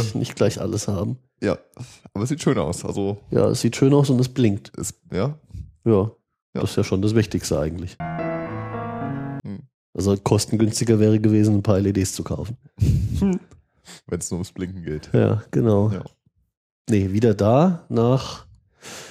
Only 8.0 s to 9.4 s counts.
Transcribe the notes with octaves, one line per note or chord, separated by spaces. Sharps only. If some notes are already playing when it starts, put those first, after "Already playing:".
Already playing: E2 F5
E3 E5
A2
A#3
C#3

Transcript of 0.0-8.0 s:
nicht, nicht gleich alles haben. ja, aber es sieht schön aus. Also Ja, es sieht schön aus und es blinkt. ist, ja, Ja, Ja. das ist ja schon das Wichtigste eigentlich.